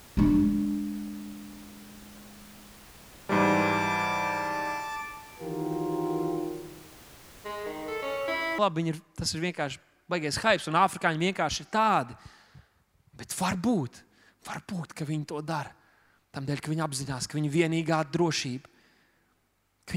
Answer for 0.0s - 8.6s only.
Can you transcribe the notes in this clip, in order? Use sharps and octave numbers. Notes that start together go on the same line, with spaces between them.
G#3 D4
G#2 E3 G3 A5 D6
D#3 E3 F#3 F4 G4 A#4
G#3
D#3
A4
C#4
E4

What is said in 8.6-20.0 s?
labi, ir, tas ir vienkārši baigais hype, un afrikāņi vienkārši ir tādi. Bet varbūt, varbūt, ka viņi to dara. Tādēļ, ka viņi apzinās, ka viņa vienīgā drošība ka